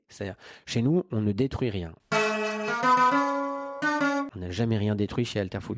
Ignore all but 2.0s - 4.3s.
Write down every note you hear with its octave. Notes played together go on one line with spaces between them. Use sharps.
G#3
A#3
B3
B3
C#4
D4
C#4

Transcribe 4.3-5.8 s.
On n'a jamais rien détruit chez Alterfood.